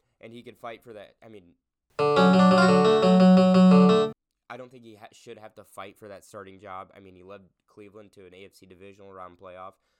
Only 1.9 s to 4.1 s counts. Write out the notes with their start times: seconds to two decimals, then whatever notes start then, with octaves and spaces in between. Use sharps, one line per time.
1.99 D3
2.17 F#3 C#4
2.33 F#3
2.39 D4
2.51 F#3
2.58 F4
2.62 F#4
2.69 D3
2.85 A3
3.03 F#3
3.20 F#3
3.37 F#3
3.54 F#3
3.71 D3
3.89 A3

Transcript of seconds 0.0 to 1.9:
And he could fight for that. I mean,